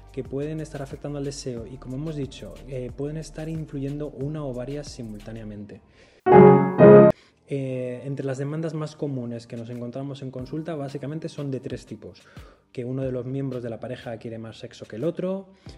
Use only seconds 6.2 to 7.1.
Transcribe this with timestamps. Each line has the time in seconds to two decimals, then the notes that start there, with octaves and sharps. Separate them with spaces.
6.26 F#4
6.31 C#3 F#3 G#4
6.78 C#3 F3 G#3 D#5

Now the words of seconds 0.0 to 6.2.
que pueden estar afectando al deseo y como hemos dicho, eh, pueden estar influyendo una o varias simultáneamente.